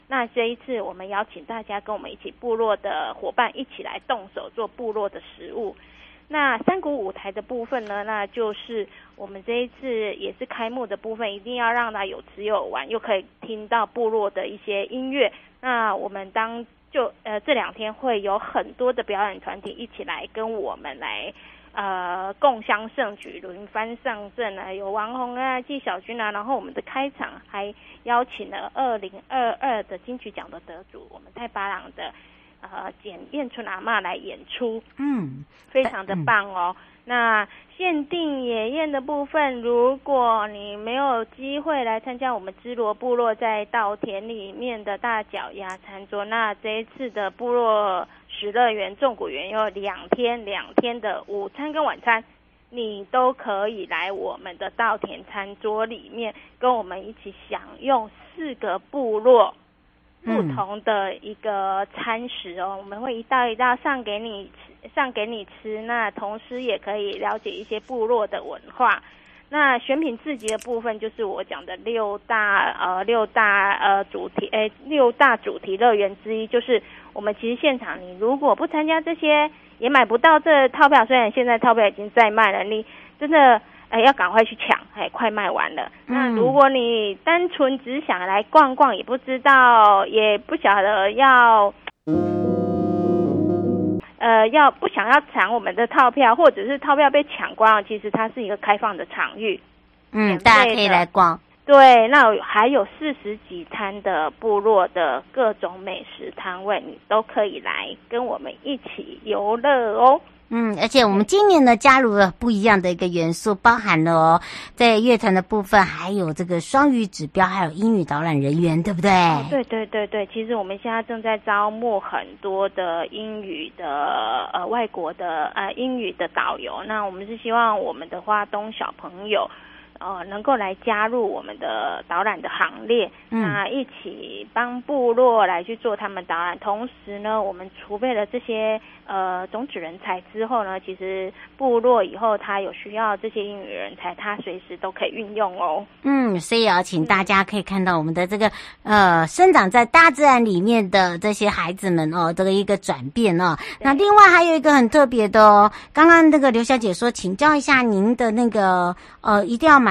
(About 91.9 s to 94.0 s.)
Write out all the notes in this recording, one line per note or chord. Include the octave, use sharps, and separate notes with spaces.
D#3
G#2 F3
F#3 B3 F4 B4
G#2
F#3 B3 F4 B4
C#3
G#2 D#3
F3
F3 F#3 B3 F4 B4
D#3